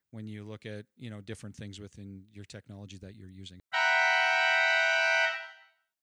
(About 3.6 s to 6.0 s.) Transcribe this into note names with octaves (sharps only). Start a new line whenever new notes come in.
E5 F#5 G5 A#5 B5